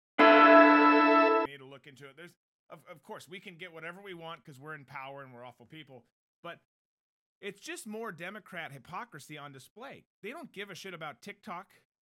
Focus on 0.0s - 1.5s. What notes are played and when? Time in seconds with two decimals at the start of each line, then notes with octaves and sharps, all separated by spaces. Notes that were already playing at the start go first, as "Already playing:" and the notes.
0.19 D4 E4 A4 E5 F5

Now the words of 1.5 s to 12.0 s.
need to look into it. There's of of course we can get whatever we want because we're in power and we're awful people, but it's just more Democrat hypocrisy on display. They don't give a shit about TikTok,